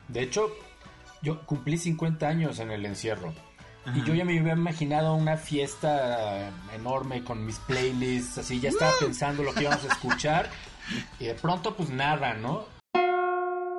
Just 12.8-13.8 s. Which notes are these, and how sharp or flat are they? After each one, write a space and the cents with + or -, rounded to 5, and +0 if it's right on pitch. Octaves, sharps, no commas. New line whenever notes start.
F#4 -45 F5 +5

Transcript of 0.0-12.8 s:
De hecho, yo cumplí 50 años en el encierro. Y yo ya me había imaginado una fiesta enorme con mis playlists, así ya estaba pensando lo que íbamos a escuchar. Y de pronto, pues nada, ¿no?